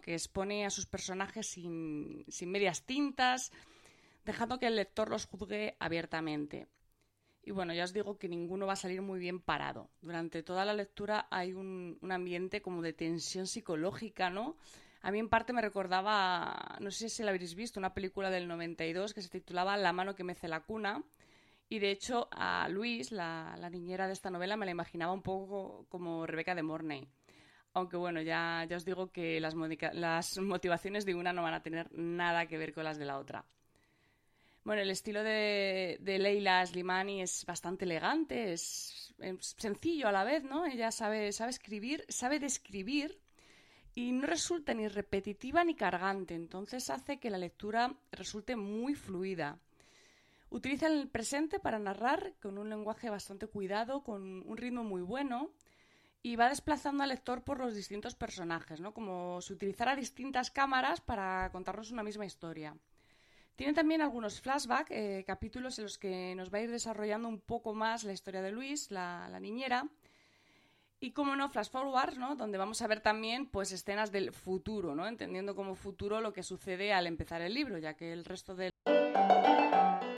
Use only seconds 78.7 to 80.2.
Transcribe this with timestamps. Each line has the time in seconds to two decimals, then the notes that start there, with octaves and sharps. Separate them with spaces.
78.86 B3 D4
79.14 G3 G5
79.30 F#5
79.44 B3 D4 G5
79.59 A5
79.73 F#3 G5
80.01 B3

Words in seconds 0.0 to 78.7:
Que expone a sus personajes sin, sin medias tintas, dejando que el lector los juzgue abiertamente. Y bueno, ya os digo que ninguno va a salir muy bien parado. Durante toda la lectura hay un, ambiente como de tensión psicológica, ¿no? A mí en parte me recordaba, no sé si la habréis visto, una película del 92 que se titulaba La mano que mece la cuna. Y de hecho a Luis, la, niñera de esta novela, me la imaginaba un poco como Rebeca de Mornay. Aunque bueno, ya, ya os digo que las, las motivaciones de una no van a tener nada que ver con las de la otra. Bueno, el estilo de, Leila Slimani es bastante elegante, es, sencillo a la vez, ¿no? Ella sabe, sabe escribir, sabe describir y no resulta ni repetitiva ni cargante, entonces hace que la lectura resulte muy fluida. Utiliza el presente para narrar con un lenguaje bastante cuidado, con un ritmo muy bueno y va desplazando al lector por los distintos personajes, ¿no? Como si utilizara distintas cámaras para contarnos una misma historia. Tiene también algunos flashbacks, eh, capítulos en los que nos va a ir desarrollando un poco más la historia de Luis, la, niñera. Y como no, flash forward, ¿no? Donde vamos a ver también pues escenas del futuro, ¿no? Entendiendo como futuro lo que sucede al empezar el libro, ya que el resto de